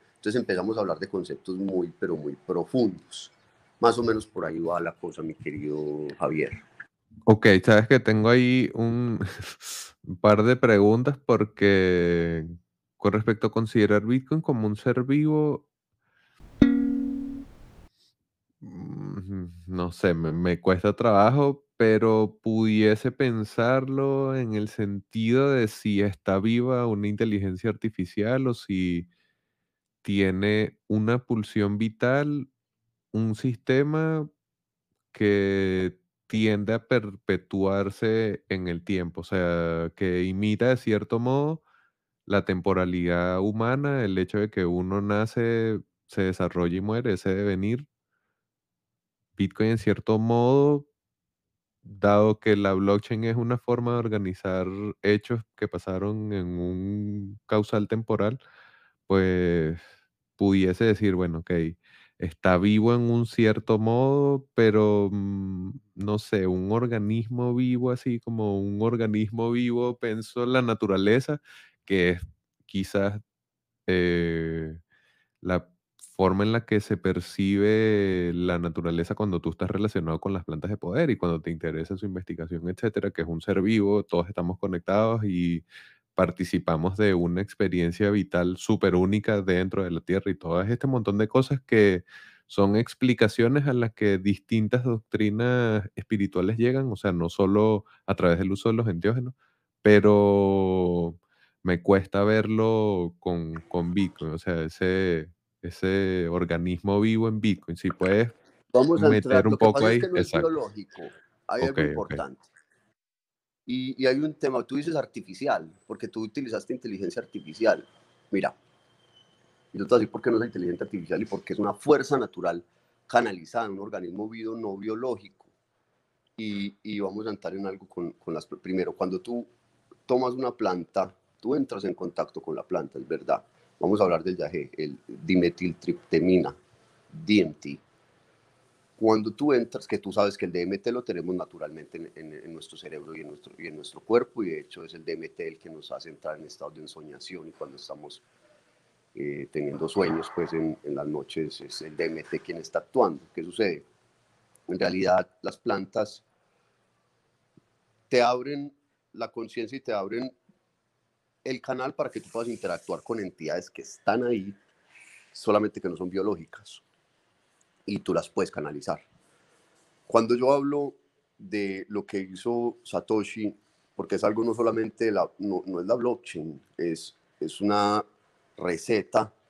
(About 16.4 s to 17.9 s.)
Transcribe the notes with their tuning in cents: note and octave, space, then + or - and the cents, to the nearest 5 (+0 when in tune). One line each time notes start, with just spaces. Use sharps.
A#3 +40 C#4 +0